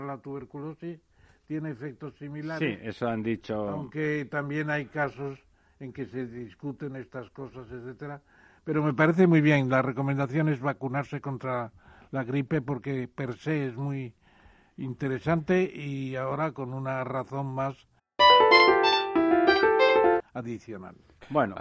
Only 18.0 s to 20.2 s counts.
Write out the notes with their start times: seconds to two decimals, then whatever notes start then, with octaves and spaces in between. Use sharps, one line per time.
18.19 D5 B5
18.30 B4
18.40 A4
18.51 F4 C6
18.68 G4
18.84 A5
19.15 E4
19.31 F4
19.47 G4 G5
19.63 A4
19.80 C5
19.96 A4
20.04 F4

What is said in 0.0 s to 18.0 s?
la tuberculosis tiene efectos similares. Sí, eso han dicho. Aunque también hay casos en que se discuten estas cosas, etcétera. Pero me parece muy bien. La recomendación es vacunarse contra la gripe porque per se es muy interesante y ahora con una razón más